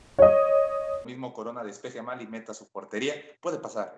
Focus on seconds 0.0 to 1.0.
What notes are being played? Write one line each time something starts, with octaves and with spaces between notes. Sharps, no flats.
C#5 D#5